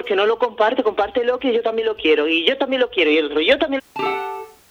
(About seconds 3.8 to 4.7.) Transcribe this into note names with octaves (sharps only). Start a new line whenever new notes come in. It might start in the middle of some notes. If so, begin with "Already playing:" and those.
G4 A4 F#5 A5